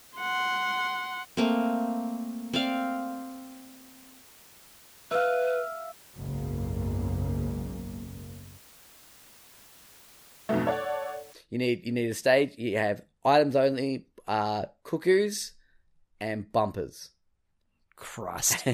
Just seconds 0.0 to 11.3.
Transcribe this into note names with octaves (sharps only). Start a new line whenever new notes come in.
F#5 C6
A3 A#3 C4
C4 D5 F5
B4 E5 F5
F#1 B1 G#2 C#3 A#3
B1 F2 G#2 B2 A3
A4 C#5 D5 F#5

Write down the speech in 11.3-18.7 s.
You need you need a stage. You have items only, uh, Cuccos, and bumpers, Christ.